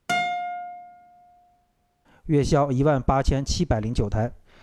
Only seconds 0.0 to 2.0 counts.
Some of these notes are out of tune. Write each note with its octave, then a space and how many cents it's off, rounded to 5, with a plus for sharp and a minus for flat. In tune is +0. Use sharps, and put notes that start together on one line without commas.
F5 +30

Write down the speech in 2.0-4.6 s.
月销一万八千七百零九台，